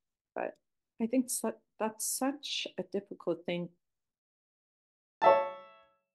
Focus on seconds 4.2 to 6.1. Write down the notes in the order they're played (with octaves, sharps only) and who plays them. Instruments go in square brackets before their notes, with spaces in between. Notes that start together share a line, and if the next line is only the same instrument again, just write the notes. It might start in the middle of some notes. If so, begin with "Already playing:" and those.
[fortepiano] C#5 E5 A5